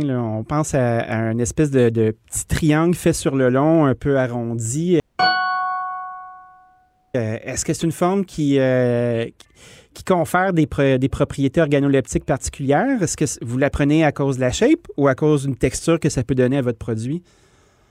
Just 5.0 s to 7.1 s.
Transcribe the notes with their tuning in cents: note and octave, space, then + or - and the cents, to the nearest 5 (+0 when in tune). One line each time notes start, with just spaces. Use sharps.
F#5 +0 C#6 +0